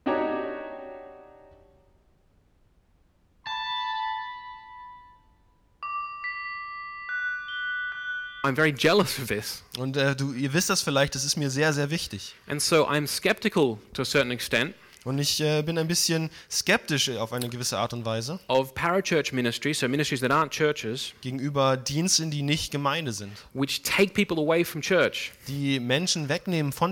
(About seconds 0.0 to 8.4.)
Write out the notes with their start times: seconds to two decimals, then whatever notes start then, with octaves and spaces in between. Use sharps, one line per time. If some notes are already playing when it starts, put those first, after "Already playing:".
0.06 D4 D#4 F#4 G4 C#5 A#5
3.47 A5 B5
5.83 D6
6.24 B6
7.09 F#6
7.48 G7
7.92 F#6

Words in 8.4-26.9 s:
I'm very jealous of this. Und äh, du, ihr wisst das vielleicht, das ist mir sehr, sehr wichtig. And so I'm skeptical to a certain extent Und ich äh, bin ein bisschen skeptisch auf eine gewisse Art und Weise of parachurch ministries, so ministries that aren't churches, gegenüber Diensten, die nicht Gemeinde sind, which take people away from church, die Menschen wegnehmen von